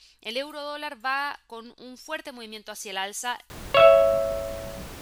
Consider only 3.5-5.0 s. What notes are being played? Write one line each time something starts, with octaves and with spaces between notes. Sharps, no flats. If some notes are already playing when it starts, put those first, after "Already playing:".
C#5 E5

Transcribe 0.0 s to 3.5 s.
el euro dólar va con un fuerte movimiento hacia el alza.